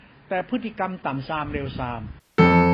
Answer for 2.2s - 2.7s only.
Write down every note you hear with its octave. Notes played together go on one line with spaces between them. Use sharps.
F2 A4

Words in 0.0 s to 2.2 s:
แต่พฤติกรรมต่ำซามเร็วซาม